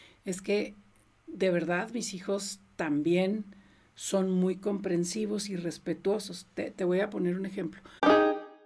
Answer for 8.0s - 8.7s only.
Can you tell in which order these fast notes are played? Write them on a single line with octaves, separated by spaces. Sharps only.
G4 D#4 G#4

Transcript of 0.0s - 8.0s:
es que de verdad mis hijos también son muy comprensivos y respetuosos. Te, te voy a poner un ejemplo.